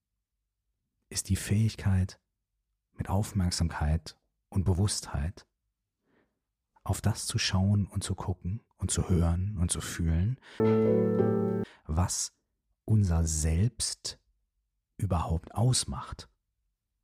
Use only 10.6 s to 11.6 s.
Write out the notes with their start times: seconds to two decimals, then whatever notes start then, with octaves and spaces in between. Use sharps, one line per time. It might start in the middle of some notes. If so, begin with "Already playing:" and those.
Already playing: A2 A4
10.85 F#3 B4
11.19 A2 G4